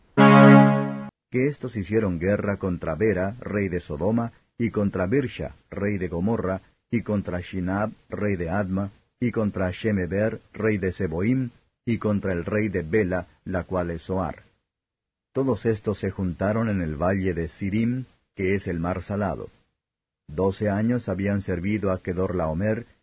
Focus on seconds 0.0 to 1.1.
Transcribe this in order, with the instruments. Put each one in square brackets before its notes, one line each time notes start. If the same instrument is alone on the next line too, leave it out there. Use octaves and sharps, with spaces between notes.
[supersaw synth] C#3 G#3 C#4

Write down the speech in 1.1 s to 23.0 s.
que éstos hicieron guerra contra Bera, rey de Sodoma, y contra Birsha, rey de Gomorra, y contra Shinab, rey de Adma, y contra Shemeber, rey de Seboim, y contra el rey de Bela, la cual es Soar. Todos estos se juntaron en el valle de Sirim, que es el mar salado. Doce años habían servido a Kedorlaomer,